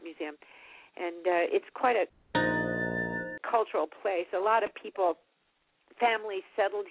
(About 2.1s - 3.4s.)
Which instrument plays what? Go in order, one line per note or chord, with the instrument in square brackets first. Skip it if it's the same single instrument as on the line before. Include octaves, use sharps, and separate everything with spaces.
[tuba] A#1 [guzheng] D#4 [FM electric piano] C5 A#5 F#6 [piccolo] A6